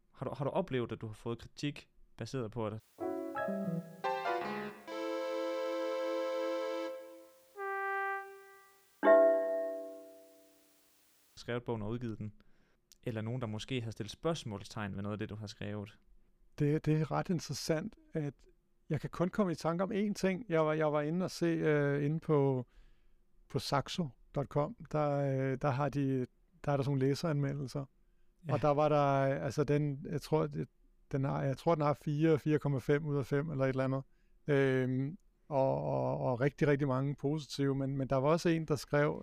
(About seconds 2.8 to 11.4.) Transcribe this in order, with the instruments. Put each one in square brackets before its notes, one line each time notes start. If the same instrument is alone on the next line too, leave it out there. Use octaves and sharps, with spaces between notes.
[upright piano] C#4 E4 F#4
[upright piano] C#5 D#5 E5 [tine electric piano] G#5 E6 G#6
[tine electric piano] G3
E3 F#3
[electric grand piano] G4 C5 A5
F4 F#4 B4 D5 F5
D2 G#3
[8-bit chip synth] E4 A4 [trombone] C5
[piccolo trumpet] G4
[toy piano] D4 E4 G4 B4 E5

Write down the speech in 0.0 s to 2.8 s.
Har du, har du oplevet, at du har fået kritik baseret på, at du har